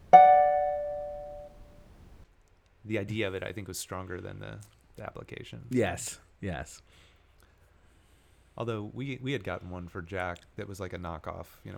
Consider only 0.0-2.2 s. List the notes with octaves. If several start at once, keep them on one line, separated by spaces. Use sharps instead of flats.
D5 F#5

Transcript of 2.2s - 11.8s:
the idea of it, I think, was stronger than the, the application. So, yes, yes. Although we we had gotten one for Jack that was like a knockoff, you know,